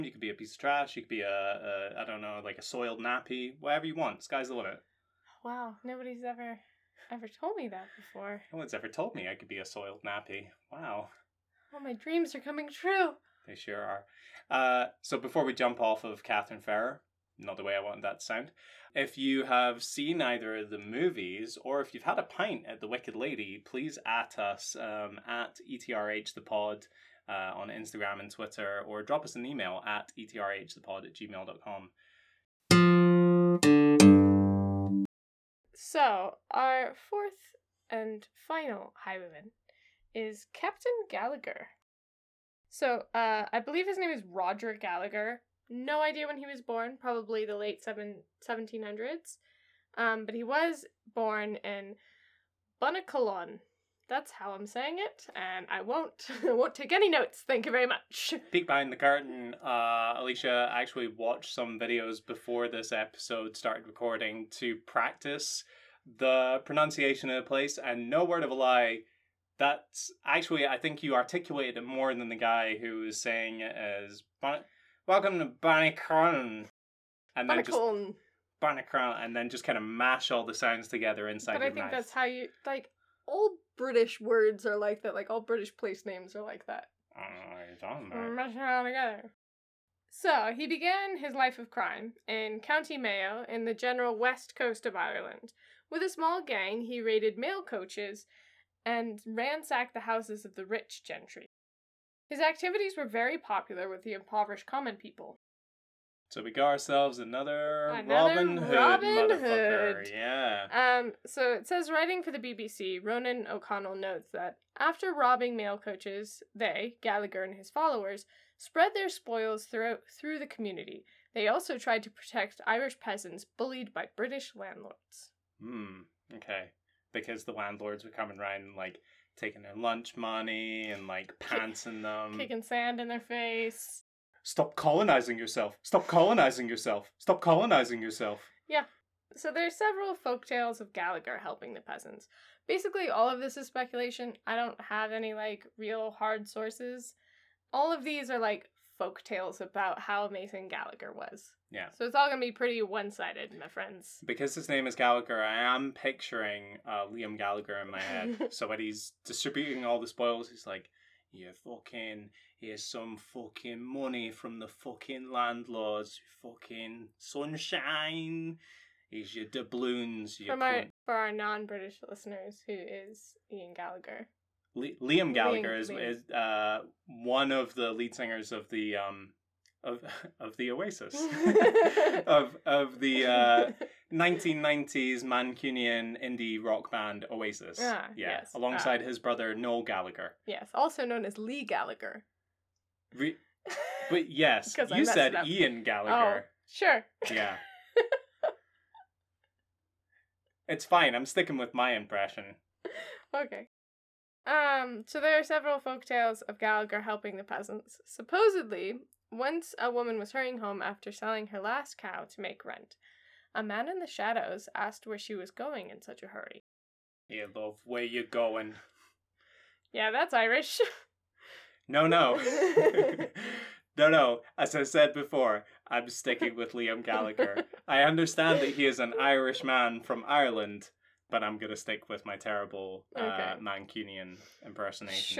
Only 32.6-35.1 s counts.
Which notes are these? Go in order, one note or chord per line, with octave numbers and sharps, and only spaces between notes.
F3
D3
G2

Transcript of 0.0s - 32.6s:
You could be a piece of trash. You could be a, a I don't know, like a soiled nappy. Whatever you want. Sky's the limit. Wow, nobody's ever ever told me that before. No one's ever told me I could be a soiled nappy. Wow, Oh, my dreams are coming true. they sure are. Uh, so before we jump off of Catherine Farrer, not the way I wanted that to sound. If you have seen either of the movies or if you've had a pint at the Wicked Lady, please at us um, at ETRH the pod uh, on Instagram and Twitter or drop us an email at etrhthepod at gmail.com.